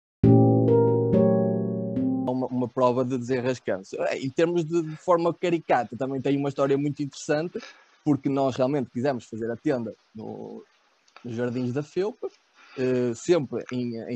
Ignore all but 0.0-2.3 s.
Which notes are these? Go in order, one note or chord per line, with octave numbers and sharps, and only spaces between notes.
A#2 E3 A3 C#4 G4
A#4
F#4
E3 F#3 A3 G4 C5 C#5
C4